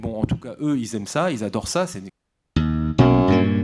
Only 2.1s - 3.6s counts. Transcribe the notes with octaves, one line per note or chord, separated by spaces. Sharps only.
D#2
B1 F#2 B2 A#3
G2 A#2 A#3